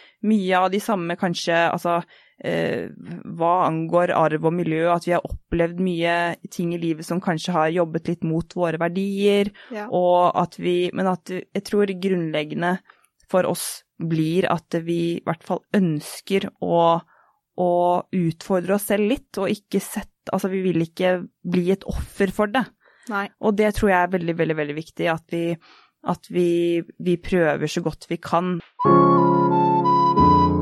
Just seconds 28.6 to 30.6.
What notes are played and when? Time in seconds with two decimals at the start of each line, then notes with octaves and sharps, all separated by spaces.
28.80 B5
28.84 C#3 F3 G#3 C#4 F4 C#6
29.18 B5
29.51 A5
29.84 B5
30.16 F2 D3 G#3 B5